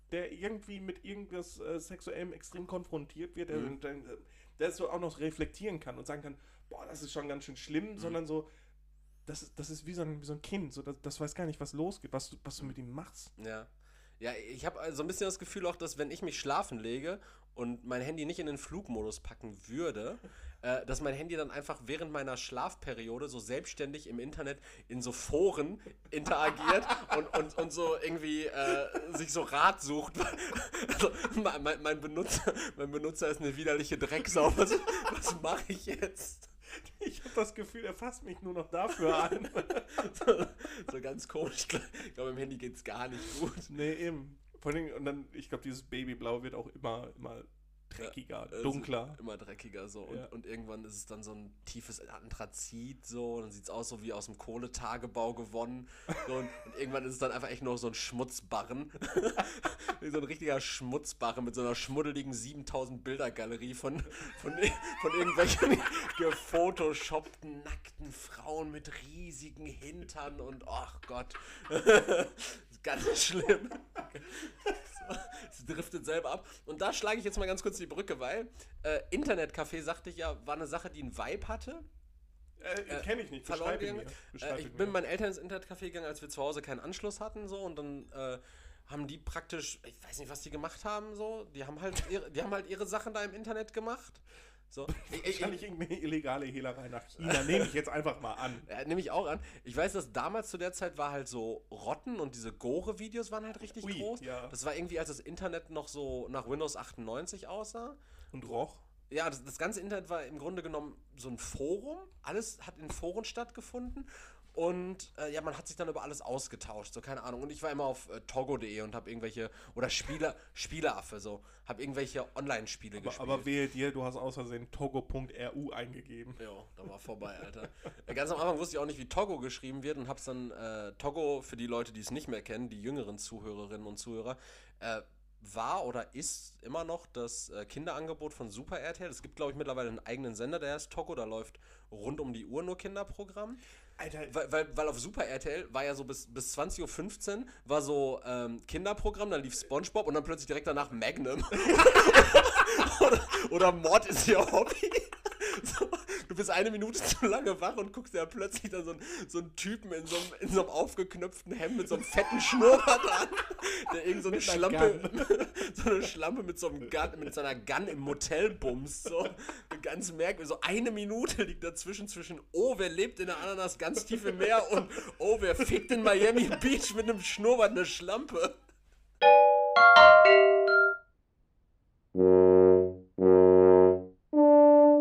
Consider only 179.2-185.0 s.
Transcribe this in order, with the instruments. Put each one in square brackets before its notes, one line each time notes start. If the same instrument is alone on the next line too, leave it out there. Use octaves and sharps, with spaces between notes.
[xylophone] B4 D5 G#5
F5 C#6 F6
D#5 F5 A#5 C6 D6 F6
G4 E5 C#7 F7
F6
[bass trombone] F#2
F#2
D4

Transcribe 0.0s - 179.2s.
der irgendwie mit irgendwas äh, Sexuellem extrem konfrontiert wird, der, Mhm. der, der so auch noch reflektieren kann und sagen kann, boah, das ist schon ganz schön schlimm, sondern so, das ist, das ist wie so ein, wie so ein Kind, so, das, das weiß gar nicht, was losgeht, was du, was du mit ihm machst. Ja. Ja, ich habe so ein bisschen das Gefühl auch, dass wenn ich mich schlafen lege und mein Handy nicht in den Flugmodus packen würde, äh, dass mein Handy dann einfach während meiner Schlafperiode so selbstständig im Internet in so Foren interagiert und, und, und so irgendwie äh, sich so Rat sucht. Also, mein, mein- mein, Benutzer, mein Benutzer ist eine widerliche Drecksau. Was, was mache ich jetzt? Ich habe das Gefühl, er fasst mich nur noch dafür an. So, so ganz komisch. Ich glaube, im Handy geht es gar nicht gut. nee, eben. Vor allem, und dann, ich glaube, dieses Babyblau wird auch immer, immer dreckiger, Also dunkler. Immer dreckiger so. Und, Ja. und irgendwann ist es dann so ein tiefes Anthrazit so. Und dann sieht es aus so wie aus dem Kohletagebau gewonnen. So, und, und irgendwann ist es dann einfach echt nur so ein Schmutzbarren. so ein richtiger Schmutzbarren mit so einer schmuddeligen 7000 Bildergalerie von, von, von irgendwelchen gefotoshoppten, nackten Frauen mit riesigen Hintern und ach Gott. Ganz schlimm. So, Es driftet selber ab. Und da schlage ich jetzt mal ganz kurz die Brücke, weil äh, Internetcafé, sagte ich ja, war eine Sache, die einen Vibe hatte. Äh, Kenne ich nicht, Verloren gegangen. Äh, ich bin mit meinen Eltern ins Internetcafé gegangen, als wir zu Hause keinen Anschluss hatten, so und dann äh, haben die praktisch, ich weiß nicht, was die gemacht haben, so, die haben halt ihre, die haben halt ihre Sachen da im Internet gemacht. So, ich, ich, Wahrscheinlich irgendeine illegale Hehlerei nach China, nehme ich jetzt einfach mal an. Ja, nehme ich auch an. Ich weiß, dass damals zu der Zeit war halt so Rotten und diese Gore-Videos waren halt richtig Ui, groß. ja. Das war irgendwie, als das Internet noch so nach Windows 98 aussah. Und roch? Ja, das, das ganze Internet war im Grunde genommen so ein Forum. Alles hat in Foren stattgefunden. Und äh, ja, man hat sich dann über alles ausgetauscht, so keine Ahnung. Und ich war immer auf äh, togo.de und habe irgendwelche, oder Spieler, Spieleaffe, so, habe irgendwelche Online-Spiele gespielt. aber wehe dir, du hast aus Versehen togo.ru eingegeben. Jo, da war vorbei, Alter. Äh, Ganz am Anfang wusste ich auch nicht, wie Togo geschrieben wird und hab's dann äh, Togo für die Leute, die es nicht mehr kennen, die jüngeren Zuhörerinnen und Zuhörer, äh, war oder ist immer noch das äh, Kinderangebot von Super RTL. Es gibt, glaube ich, mittlerweile einen eigenen Sender, der heißt Togo, da läuft rund um die Uhr nur Kinderprogramm. Alter, Weil, weil, weil auf Super RTL war ja so bis, bis 20.15 Uhr war so ähm, Kinderprogramm, dann lief Spongebob und dann plötzlich direkt danach Magnum. oder, oder Mord ist ihr Hobby. Bist eine Minute zu lange wach und guckst ja plötzlich dann so, einen- so einen Typen in so, einem, in so einem aufgeknöpften Hemd mit so einem fetten Schnurrbart an, der irgend so eine Schlampe, so eine Schlampe mit so einem Gun, mit seiner Gun im Motel bumst. So. Ganz merkwürdig. So eine Minute liegt dazwischen zwischen, oh, wer lebt in der Ananas ganz tief im Meer und oh, wer fickt in Miami Beach mit einem Schnurrbart eine Schlampe.